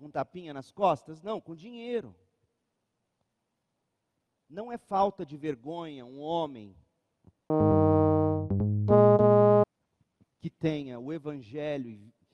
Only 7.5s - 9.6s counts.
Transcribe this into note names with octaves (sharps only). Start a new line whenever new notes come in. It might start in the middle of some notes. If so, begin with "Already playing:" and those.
Already playing: D#3
G#2
G2
G2
G#2
A#2 G#3
A#2 G#3